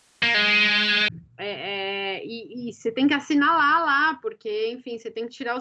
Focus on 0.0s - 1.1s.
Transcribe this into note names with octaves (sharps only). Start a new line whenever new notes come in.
A#3
G#3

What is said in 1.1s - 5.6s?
É, é, e, e, você tem que assinalar lá, porque, enfim, você tem que tirar o